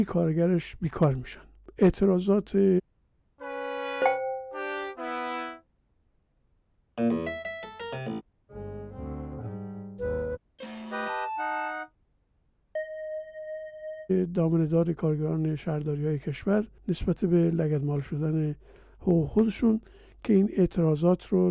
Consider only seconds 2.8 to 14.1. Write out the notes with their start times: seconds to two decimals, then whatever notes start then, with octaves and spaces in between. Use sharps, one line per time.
3.41 C#4 B4
4.02 C5 G5
4.52 D4 G4
4.98 B3 E4
6.98 A#2
7.10 E2
7.27 E5
7.45 E5
7.63 A4
7.80 A#4
7.93 C3
8.07 A1
8.50 G1 G#3
8.93 D2 C4
9.40 G#2 G3
9.99 G#1 D#2 B4
10.61 A3 C5
10.91 G4 B4 D#5
11.08 A5
11.38 D#4 F#5
12.75 D#5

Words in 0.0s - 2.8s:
کارگرش بیکار میشن. اعتراضات